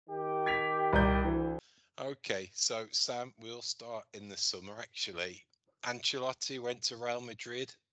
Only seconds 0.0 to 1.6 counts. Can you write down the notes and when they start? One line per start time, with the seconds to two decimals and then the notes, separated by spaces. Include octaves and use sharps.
0.10 D#3 G4
0.46 G#6 B6 F7
0.93 C2 D5 G6
1.25 D2 E3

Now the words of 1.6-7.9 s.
Okay, so Sam, we'll start in the summer actually. Ancelotti went to Real Madrid